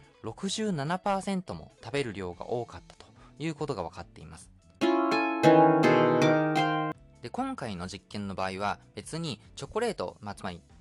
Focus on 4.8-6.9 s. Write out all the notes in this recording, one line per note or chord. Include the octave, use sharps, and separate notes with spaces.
C#4 E4 F4
A4 G#5
D#3 E3 C#4
B2 G#4 A4 C5
D#3 A#4 D6
C5 F5 G5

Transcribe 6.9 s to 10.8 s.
で、今回の実験の場合は別にチョコレート、まあ、つまり